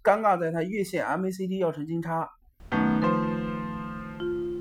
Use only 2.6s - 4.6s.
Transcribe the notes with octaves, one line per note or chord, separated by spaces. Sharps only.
F#2 D#3 A3 B3 D#4 G6
F3 B4 C5
F4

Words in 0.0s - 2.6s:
尴尬在它月线 MACD 要成金叉